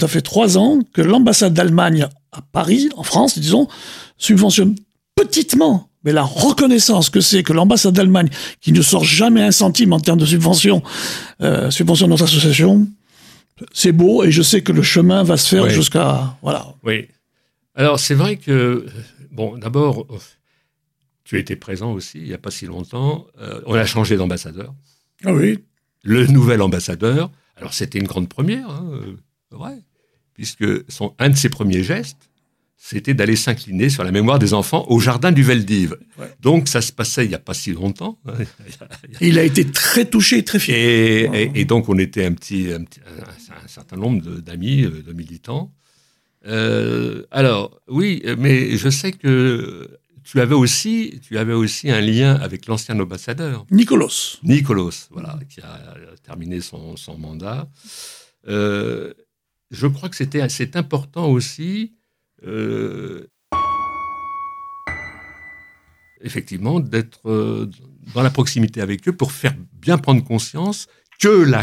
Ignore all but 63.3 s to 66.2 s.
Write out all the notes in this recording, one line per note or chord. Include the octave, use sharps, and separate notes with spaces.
C#6
B6